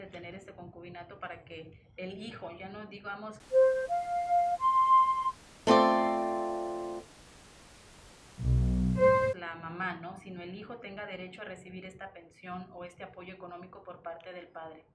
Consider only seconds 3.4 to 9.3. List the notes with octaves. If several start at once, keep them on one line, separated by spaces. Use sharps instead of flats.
C5
F5
C6
A3 C4 F4 D5
B1
C5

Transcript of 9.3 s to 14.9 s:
la mamá, ¿no? sino el hijo tenga derecho a recibir esta pensión o este apoyo económico por parte del padre?